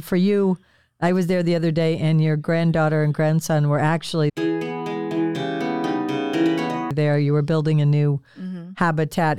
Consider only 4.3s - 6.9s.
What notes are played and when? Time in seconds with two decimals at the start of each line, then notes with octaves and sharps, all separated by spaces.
4.37 E3 G#4
4.61 B3
4.86 G#3
5.11 E3
5.35 C#3 G4
5.60 B3
5.84 G3 D#4
6.09 C#3
6.33 E3 A#4
6.46 B4
6.57 B3 C#5
6.70 D#5